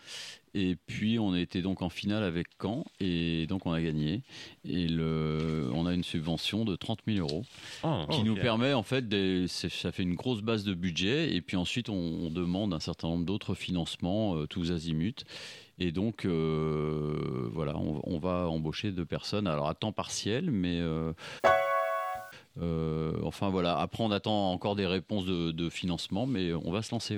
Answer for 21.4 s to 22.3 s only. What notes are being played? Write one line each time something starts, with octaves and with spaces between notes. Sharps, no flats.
C#5 E5 F#5 C#6 F#6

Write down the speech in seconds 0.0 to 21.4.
Et puis on a été donc en finale avec Caen. Et donc on a gagné. Et le, on a une subvention de 30 000 euros Oh, qui nous permet en fait, des- ça fait une grosse base de budget. Et puis ensuite on, on demande un certain nombre d'autres financements, euh, tous azimuts. Et donc euh, voilà, on, on va embaucher deux personnes. Alors à temps partiel, mais euh,